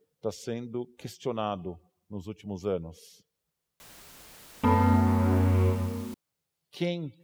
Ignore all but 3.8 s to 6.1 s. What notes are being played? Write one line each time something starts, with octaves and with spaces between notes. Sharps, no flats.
F#2 A3 B3